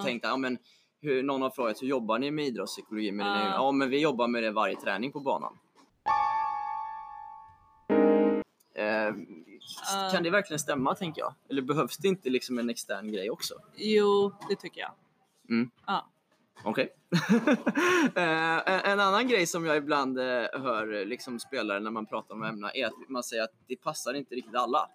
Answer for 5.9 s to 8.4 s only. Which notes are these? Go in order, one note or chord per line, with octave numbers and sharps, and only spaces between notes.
G#5 A5 C#6 D6
G#3 C4 D4 D#4 A#4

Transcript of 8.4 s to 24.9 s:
Eh, Kan det verkligen stämma tänker jag? Eller behövs det inte liksom en extern grej också? Jo, det tycker jag. Mm. Ja. Okej. Eh, en, annan grej som jag ibland eh, hör liksom spelare när man pratar om ämnena är att man säger att det passar inte riktigt alla.